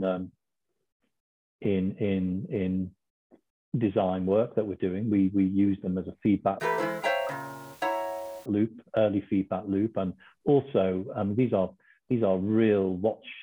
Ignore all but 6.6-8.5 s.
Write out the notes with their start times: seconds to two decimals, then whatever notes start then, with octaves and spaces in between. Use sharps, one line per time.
6.61 E3 A3 A#3 G4 B4
6.78 E3 G#3 E4 C5
7.03 C5 C#5 E5 F5 G5 A#5
7.29 A#2 C#3
7.82 E4 C#5 E5 F#5 A#5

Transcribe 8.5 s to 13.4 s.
loop, early feedback loop, and also um, these are these are real watch